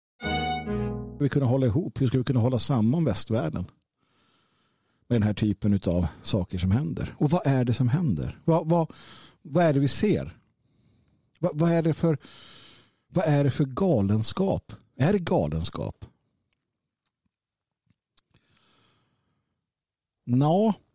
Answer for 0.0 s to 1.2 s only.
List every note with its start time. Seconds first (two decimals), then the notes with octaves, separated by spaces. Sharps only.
0.23 D#2 D#3 G#3 B3 F#5
0.66 B1 A#2 G#3 B3